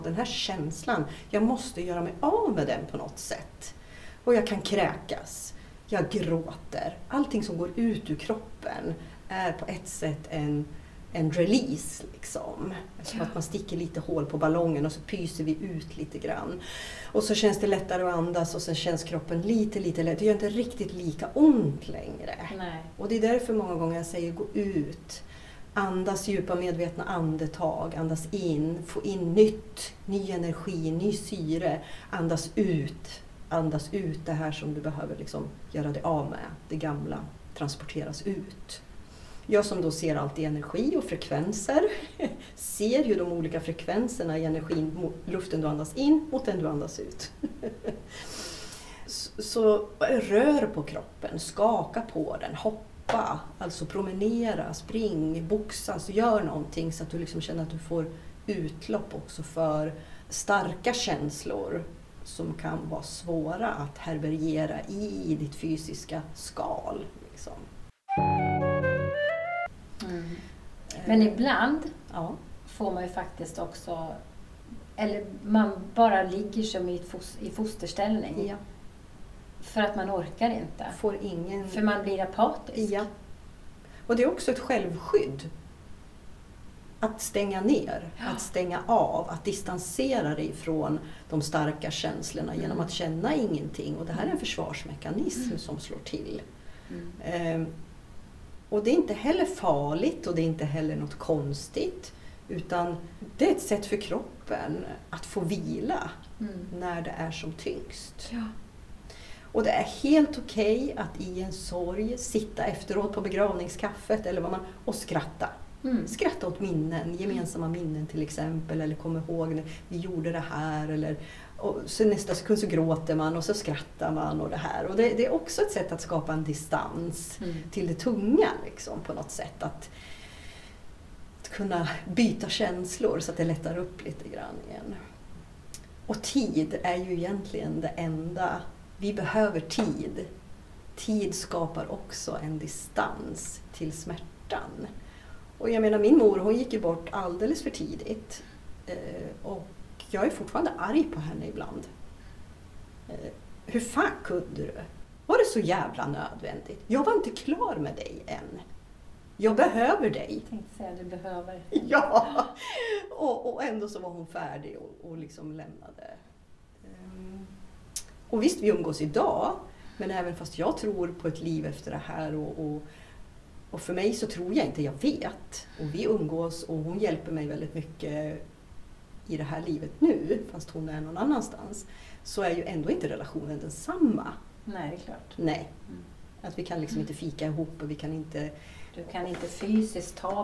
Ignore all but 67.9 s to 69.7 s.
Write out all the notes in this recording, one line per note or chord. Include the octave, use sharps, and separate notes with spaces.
G5
G1 F#2 D3 F#3 G#5
F#5
C#5
C5
C#5
D5
E5
F5